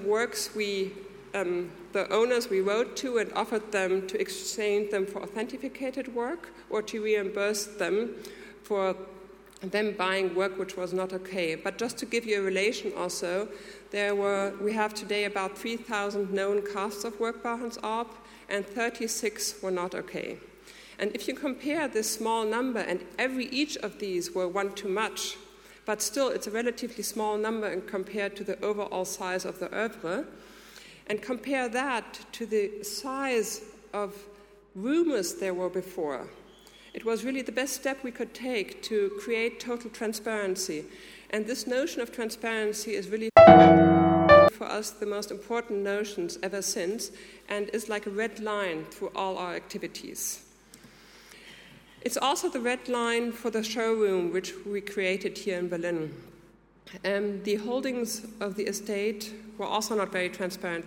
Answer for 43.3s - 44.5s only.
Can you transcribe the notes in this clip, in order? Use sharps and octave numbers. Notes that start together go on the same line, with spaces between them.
E5
F#2 E3 F#5
D5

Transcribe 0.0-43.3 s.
works we, um, the owners we wrote to and offered them to exchange them for authenticated work or to reimburse them for them buying work which was not okay. But just to give you a relation also, there were, we have today about 3,000 known casts of work by Hans Arp, and 36 were not okay. And if you compare this small number, and every each of these were one too much, but still it's a relatively small number compared to the overall size of the oeuvre, and compare that to the size of rumors there were before, it was really the best step we could take to create total transparency. And this notion of transparency is really